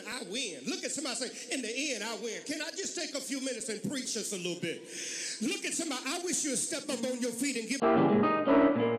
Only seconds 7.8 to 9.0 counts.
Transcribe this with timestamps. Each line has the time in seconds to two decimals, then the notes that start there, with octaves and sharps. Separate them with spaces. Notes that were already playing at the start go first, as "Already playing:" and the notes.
7.82 A#3 E4 G4
7.95 A#2 C#3 E3 G3
8.10 A#2 G#3
8.23 D#4 D#5
8.47 C#4 D4 E4 A#4
8.76 A#2 A#3